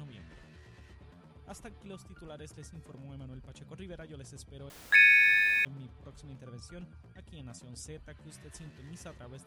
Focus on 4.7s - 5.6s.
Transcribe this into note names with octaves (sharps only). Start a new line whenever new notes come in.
G#6 A6 C#7 D#7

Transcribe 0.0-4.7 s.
noviembre. Hasta aquí los titulares les informó Emanuel Pacheco Rivera. Yo les espero